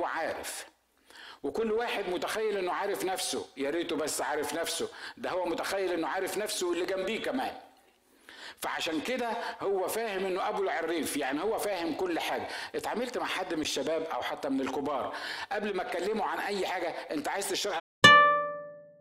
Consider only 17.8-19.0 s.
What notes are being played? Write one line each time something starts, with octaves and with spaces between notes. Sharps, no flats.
D5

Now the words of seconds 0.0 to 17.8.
عارف. وكل واحد متخيل إنه عارف نفسه. يا ريته بس عارف نفسه. ده هو متخيل إنه عارف نفسه واللي جنبيه كمان. فعشان كده هو فاهم إنه أبو العريف يعني هو فاهم كل حاجة. اتعاملت مع حد من الشباب أو حتى من الكبار قبل ما اتكلموا عن أي حاجة أنت عايز تشرح